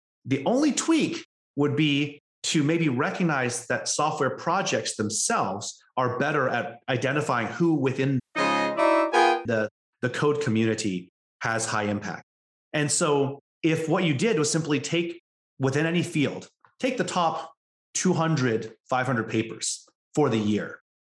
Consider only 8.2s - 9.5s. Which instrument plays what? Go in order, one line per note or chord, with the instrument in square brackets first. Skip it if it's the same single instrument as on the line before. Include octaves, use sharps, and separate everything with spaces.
[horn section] C#3 F3 G#3 D#4 D#5
D#4 E4 F#4 D5 E5
B3 F4 G#4 A#4 G5 G#5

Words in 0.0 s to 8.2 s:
The only tweak would be to maybe recognize that software projects themselves are better at identifying who within